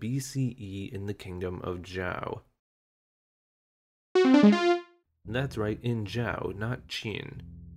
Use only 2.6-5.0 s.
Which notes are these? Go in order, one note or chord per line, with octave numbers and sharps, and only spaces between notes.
F#4
C4
D4
G#3
F4